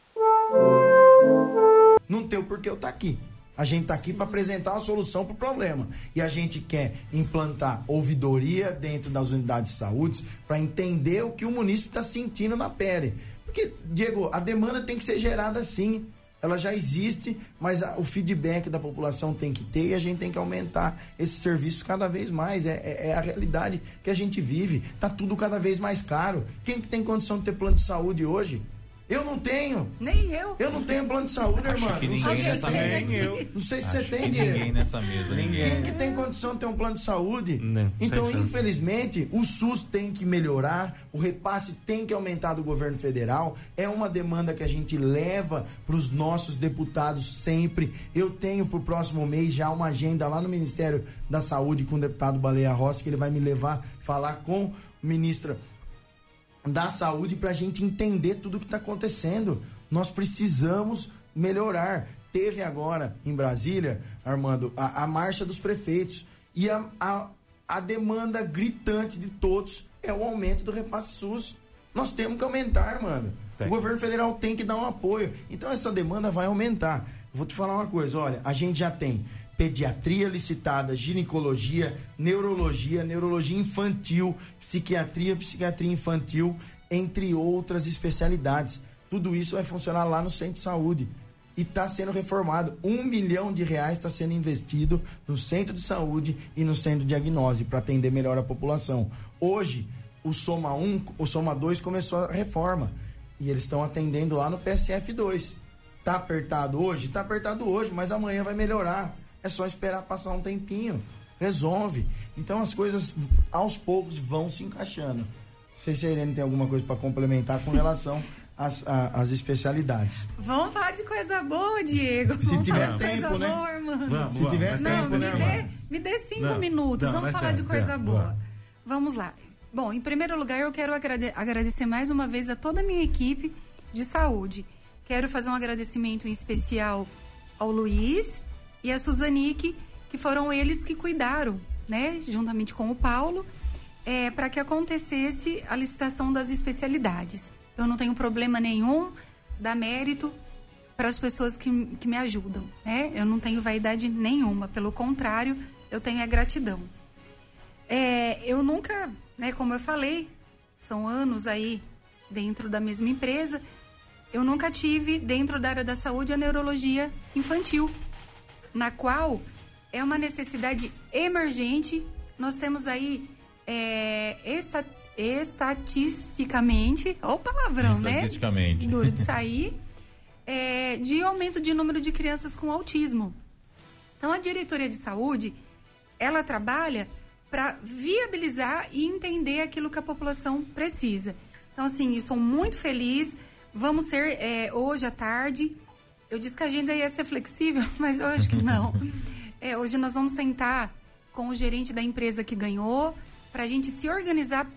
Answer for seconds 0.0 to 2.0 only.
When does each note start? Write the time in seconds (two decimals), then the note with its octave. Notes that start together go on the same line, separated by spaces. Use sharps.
0.19 A4
0.53 C3 F#3 A3 C5
1.20 D#3 A3 C4
1.55 A4